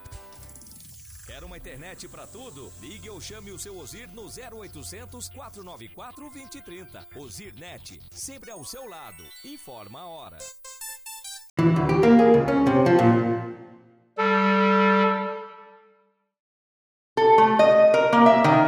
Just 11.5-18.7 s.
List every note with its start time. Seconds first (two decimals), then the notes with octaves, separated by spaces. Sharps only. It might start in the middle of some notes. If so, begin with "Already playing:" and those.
11.59 E3
11.76 D2
11.89 G4
12.03 A#3
12.19 G#4
12.34 C#2
12.48 C#4
12.67 C3
12.86 F3
12.99 A#2
14.18 G3 A4
17.17 A4
17.38 A3
17.59 D#5
17.94 A#4
18.13 A#3
18.26 E5
18.44 D#3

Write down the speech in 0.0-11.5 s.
Quer uma internet pra tudo? Ligue ou chame o seu Ozir no 0800 494 2030. Ozir Net, sempre ao seu lado. Informa a hora.